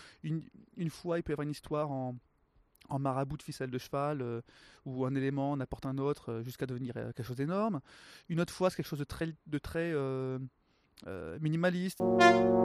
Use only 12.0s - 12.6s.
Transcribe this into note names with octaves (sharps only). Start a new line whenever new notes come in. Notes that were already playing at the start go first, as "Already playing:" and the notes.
Already playing: A#2 F#3
F4